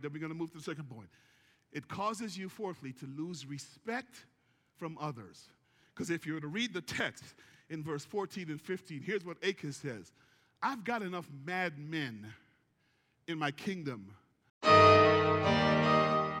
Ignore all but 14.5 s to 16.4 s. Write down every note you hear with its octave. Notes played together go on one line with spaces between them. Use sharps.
G2 D#3 A3 D#5
D#2 D#3 G3 D5
D#5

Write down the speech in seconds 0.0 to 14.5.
Then we're going to move to the second point. It causes you, fourthly, to lose respect from others. Because if you were to read the text in verse 14 and 15, here's what Achan says I've got enough mad men in my kingdom